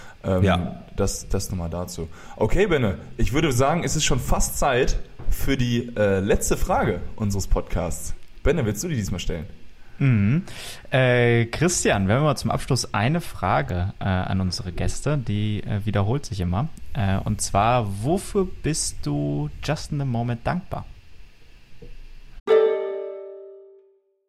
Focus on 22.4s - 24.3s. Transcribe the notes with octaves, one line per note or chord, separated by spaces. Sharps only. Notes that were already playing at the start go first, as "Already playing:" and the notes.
G4 A4 D5 D#5